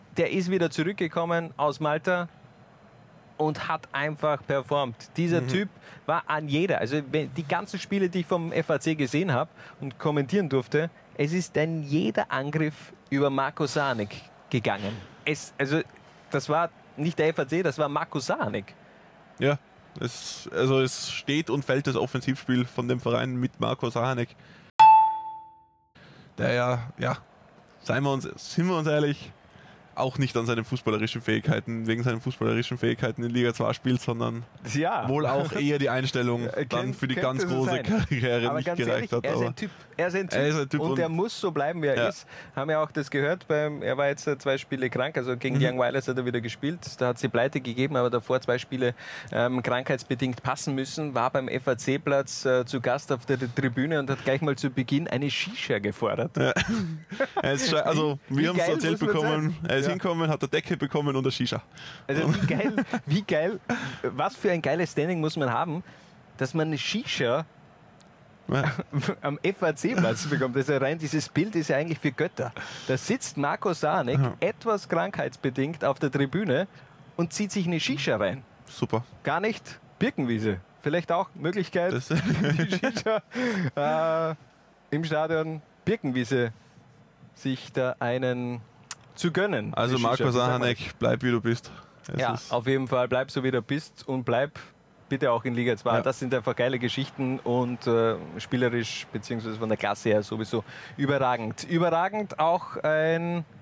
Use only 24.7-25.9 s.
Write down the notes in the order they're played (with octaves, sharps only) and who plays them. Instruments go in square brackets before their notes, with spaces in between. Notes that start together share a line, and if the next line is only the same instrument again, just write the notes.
[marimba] A5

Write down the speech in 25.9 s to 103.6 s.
der ja, ja, seien wir uns, sind wir uns ehrlich, auch nicht an seinen fußballerischen Fähigkeiten, wegen seinen fußballerischen Fähigkeiten in Liga 2 spielt, sondern Ja. wohl auch eher die Einstellung Äh, dann für die ganz große sein. Karriere Aber nicht ganz gereicht ehrlich, hat. er ist ein Typ. Er ist ein Typ. Er ist ein Typ und, und- er muss so bleiben, wie er Ja. ist. Haben ja auch das gehört. Beim, er war jetzt zwei Spiele krank. Also gegen Mhm. die Young Wilders hat er wieder gespielt. Da hat sie Pleite gegeben, aber davor zwei Spiele ähm, krankheitsbedingt passen müssen. War beim FAC-Platz äh, zu Gast auf der Tribüne und hat gleich mal zu Beginn eine Shisha gefordert. Ja. Er also, wir haben es erzählt bekommen, er ist Ja. hingekommen, hat eine Decke bekommen und eine Shisha. Also wie geil, wie geil, was für ein geiles Standing muss man haben, dass man eine Shisha am FAC-Platz bekommt. Also rein dieses Bild ist ja eigentlich für Götter. Da sitzt Marco Sanek etwas krankheitsbedingt auf der Tribüne und zieht sich eine Shisha rein. Super. Gar nicht Birkenwiese. Vielleicht auch Möglichkeit, die Shisha äh, im Stadion Birkenwiese sich da einen zu gönnen. Also man Sahanek, bleib wie du bist. Es ja, auf jeden Fall bleib so wie du bist und bleib bitte auch in Liga 2. Ja. Das sind einfach geile Geschichten und äh, spielerisch beziehungsweise von der Klasse her sowieso überragend. Überragend auch ein